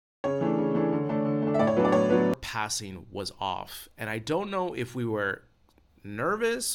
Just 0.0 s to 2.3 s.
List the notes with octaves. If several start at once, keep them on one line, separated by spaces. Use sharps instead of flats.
C#3 C#5
E3 A3 D4
C#3
E3 A3 D4
D3
A3 D4
D3
A3
D4
E5
A2 D5
C#5
F#3 B3 D4 B4
D5
A2 C#5
F#3 B3 D4 B4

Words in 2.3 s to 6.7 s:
passing was off. And I don't know if we were nervous